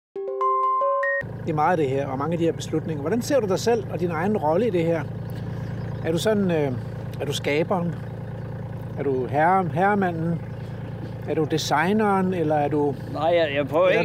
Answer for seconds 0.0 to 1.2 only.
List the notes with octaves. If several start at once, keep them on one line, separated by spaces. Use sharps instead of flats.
G4
C5
C6
C6
C#5
A#6